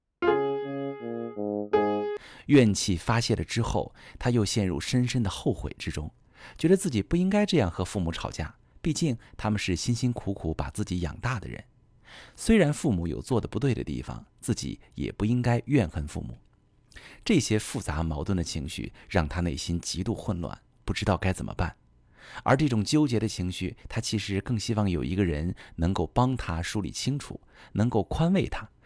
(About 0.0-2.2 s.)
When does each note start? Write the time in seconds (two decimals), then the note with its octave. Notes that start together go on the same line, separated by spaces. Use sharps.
0.22 F4
0.27 C#3 G#4
0.64 C#3
1.01 A#2
1.37 G#2
1.73 G#2 G#4